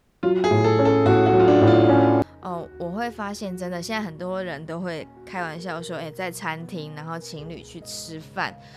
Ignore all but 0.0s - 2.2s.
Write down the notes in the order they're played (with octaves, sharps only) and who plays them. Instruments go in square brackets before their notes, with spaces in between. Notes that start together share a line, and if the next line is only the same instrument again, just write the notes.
[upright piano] F#3 [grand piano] F4
[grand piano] G#4
[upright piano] A2
[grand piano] A4
[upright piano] C#4
[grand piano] A4
[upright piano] A2 [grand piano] F#4
[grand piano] F#4
[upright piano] F#3
[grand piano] F4
D4
[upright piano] A2
[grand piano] F4
[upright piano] C#4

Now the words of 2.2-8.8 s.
哦，我会发现，真的现在很多人都会开玩笑说，诶，在餐厅，然后情侣去吃饭，